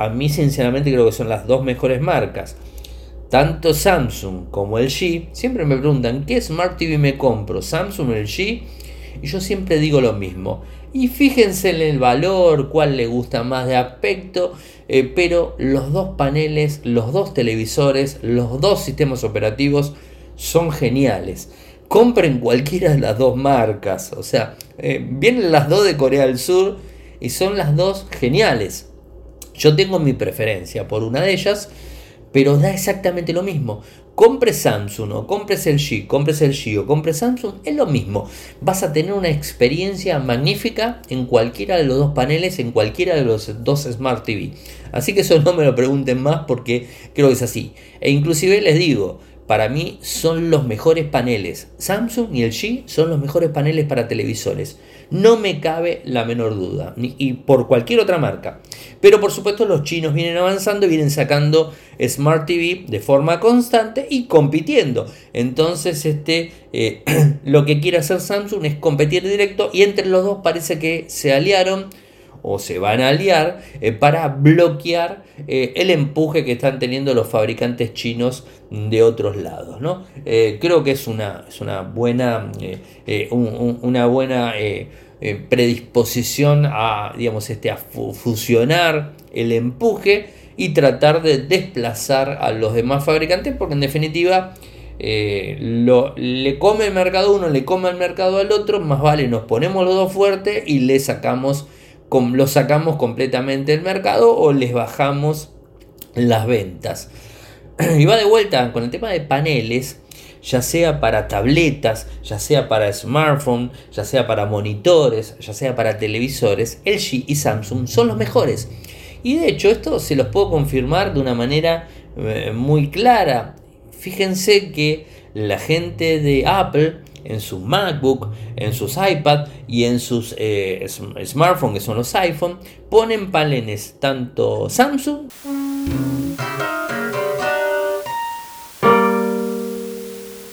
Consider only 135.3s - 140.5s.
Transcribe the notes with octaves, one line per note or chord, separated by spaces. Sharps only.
C#4
E2 C3 E3
C#3 E4 G4
D#4 F4 E5
C#3 F#3 A#3
C#3 G3 B3 C4
D4 D#4 F#4 G4
A#5
G3 A#3 D5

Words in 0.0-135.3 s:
a mí sinceramente creo que son las dos mejores marcas tanto Samsung como LG siempre me preguntan qué Smart TV me compro, Samsung o LG, y yo siempre digo lo mismo. Y fíjense en el valor, cuál le gusta más de aspecto, eh, pero los dos paneles, los dos televisores, los dos sistemas operativos son geniales. Compren cualquiera de las dos marcas, o sea, eh, vienen las dos de Corea del Sur y son las dos geniales. Yo tengo mi preferencia por una de ellas, pero da exactamente lo mismo. Compre Samsung o compres LG, compres LG o compres Samsung, es lo mismo. Vas a tener una experiencia magnífica en cualquiera de los dos paneles, en cualquiera de los dos Smart TV. Así que eso no me lo pregunten más porque creo que es así. E inclusive les digo, para mí son los mejores paneles. Samsung y LG son los mejores paneles para televisores. No me cabe la menor duda. y por cualquier otra marca. Pero por supuesto los chinos vienen avanzando vienen sacando Smart TV de forma constante y compitiendo. Entonces este, eh, lo que quiere hacer Samsung es competir directo y entre los dos parece que se aliaron o se van a aliar eh, para bloquear eh, el empuje que están teniendo los fabricantes chinos de otros lados. ¿no? Eh, creo que es una, es una buena, una buena predisposición a, digamos, este, fusionar el empuje y tratar de desplazar a los demás fabricantes porque en definitiva lo, le come el mercado uno, le come el mercado al otro, más vale nos ponemos los dos fuertes y le sacamos lo sacamos completamente del mercado o les bajamos las ventas. Y va de vuelta con el tema de paneles, ya sea para tabletas, ya sea para smartphone, ya sea para monitores, ya sea para televisores, LG y Samsung son los mejores. Y de hecho esto se los puedo confirmar de una manera eh, muy clara. Fíjense que la gente de Apple en su MacBook, en sus iPad y en sus eh, smartphones, que son los iPhone, ponen paneles tanto Samsung